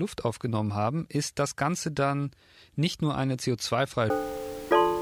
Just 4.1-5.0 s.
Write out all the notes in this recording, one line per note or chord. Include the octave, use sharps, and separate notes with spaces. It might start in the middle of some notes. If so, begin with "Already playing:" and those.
Already playing: D4 A4 C5 G5
F4 A4 D5 A5 C6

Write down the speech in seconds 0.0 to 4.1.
Luft aufgenommen haben, ist das Ganze dann nicht nur eine CO2-freie